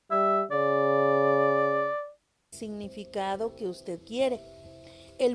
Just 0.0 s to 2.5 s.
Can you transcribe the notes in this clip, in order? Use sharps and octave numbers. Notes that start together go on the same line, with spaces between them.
G3 E5
C#3 D5